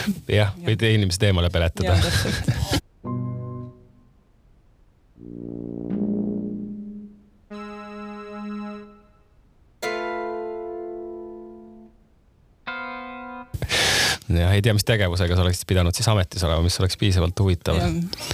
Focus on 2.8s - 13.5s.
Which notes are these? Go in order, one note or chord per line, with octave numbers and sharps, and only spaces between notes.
G1 B2 C6
A#1
G3 G#3
G#3 E6
A3 F4 B4 F5
B3 C5 F5